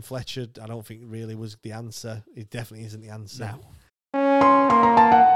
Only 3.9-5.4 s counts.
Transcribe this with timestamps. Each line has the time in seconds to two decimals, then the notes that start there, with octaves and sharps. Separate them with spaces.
4.14 C#4
4.41 C6
4.69 A#3 C6
4.83 A#5
4.97 A5
5.12 F#5